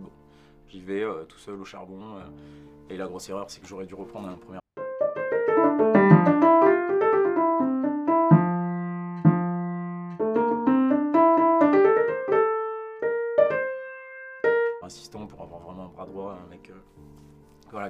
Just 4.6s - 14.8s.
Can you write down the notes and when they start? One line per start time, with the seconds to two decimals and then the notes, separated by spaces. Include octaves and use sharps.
4.77 C5
5.01 D5
5.16 C5
5.32 A#4
5.48 A4
5.57 E4
5.63 D4
5.79 A3
5.95 G3
6.11 F3
6.26 D4
6.42 E4
6.62 G4
6.66 F4
6.89 G4
7.01 A4
7.13 G4
7.25 F4
7.36 E4
7.60 C4
7.83 D4
8.07 E4
8.31 F3
9.25 F3
10.20 A3
10.36 A#3
10.51 A#3
10.67 C4
10.90 D4
11.14 E4
11.37 E4
11.61 D4
11.73 G4
11.84 A4
11.96 A#4
12.08 C5
12.28 G4
12.32 A4
13.02 A#4
13.38 D5
13.50 C5
14.44 A#4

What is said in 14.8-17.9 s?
assistant pour avoir vraiment un bras droit, un mec voilà,